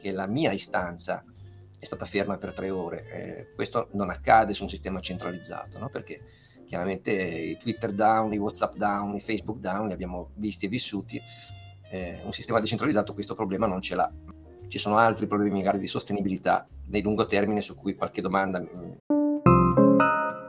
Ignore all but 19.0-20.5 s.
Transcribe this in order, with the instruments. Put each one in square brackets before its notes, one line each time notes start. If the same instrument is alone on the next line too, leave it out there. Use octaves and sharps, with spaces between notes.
[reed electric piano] D4
C2 C3 F3 C6 D#6 E6
G#3 C#4 C5
D#5 A#5 D#6 E6 F#6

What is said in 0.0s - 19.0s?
che la mia istanza è stata ferma per tre ore. Eh, questo non accade su un sistema centralizzato, no? perché chiaramente i Twitter down, i WhatsApp down, i Facebook down li abbiamo visti e vissuti. Eh, un sistema decentralizzato questo problema non ce l'ha. Ci sono altri problemi magari di sostenibilità nei lungo termine su cui qualche domanda mm,